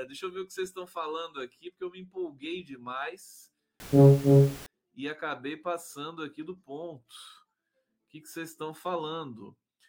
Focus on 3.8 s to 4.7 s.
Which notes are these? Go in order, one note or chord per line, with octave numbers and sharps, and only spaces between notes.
C#3
C#3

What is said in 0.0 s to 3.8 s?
Deixa eu ver o que vocês estão falando aqui, porque eu me empolguei demais